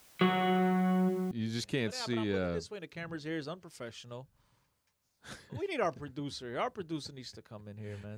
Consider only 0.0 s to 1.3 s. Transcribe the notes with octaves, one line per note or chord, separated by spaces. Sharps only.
F#3 F#4